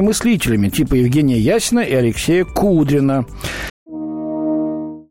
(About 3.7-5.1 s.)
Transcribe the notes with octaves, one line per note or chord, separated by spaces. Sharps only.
D#2 D#3 A#3 D#4